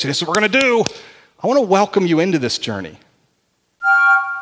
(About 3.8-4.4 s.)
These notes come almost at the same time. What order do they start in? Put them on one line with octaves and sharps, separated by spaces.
F6 G5 C#6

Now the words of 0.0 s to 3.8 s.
This is what we're going to do. I want to welcome you into this journey. I